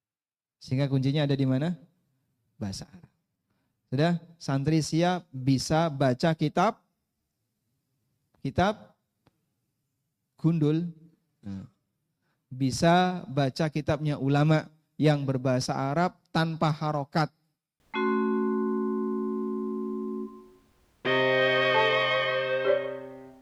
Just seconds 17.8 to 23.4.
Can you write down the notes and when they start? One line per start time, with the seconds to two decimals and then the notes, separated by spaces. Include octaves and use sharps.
17.94 A3 C#4 F#4 C6
21.05 C3 C5 D#5 C#6
21.74 A4 A5
22.65 G4 C#5 D5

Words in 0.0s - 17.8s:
Sehingga kuncinya ada di mana? Bahasa Arab. Sudah, santri siap bisa baca kitab kitab gundul. Nah, bisa baca kitabnya ulama yang berbahasa Arab tanpa harokat.